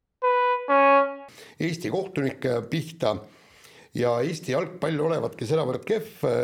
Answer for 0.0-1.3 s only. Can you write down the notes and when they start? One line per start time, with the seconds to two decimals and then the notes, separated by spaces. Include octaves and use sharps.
0.23 B4
0.69 C#4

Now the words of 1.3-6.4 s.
Eesti kohtunike pihta. Ja Eesti jalgpall olevatki sedavõrd kehv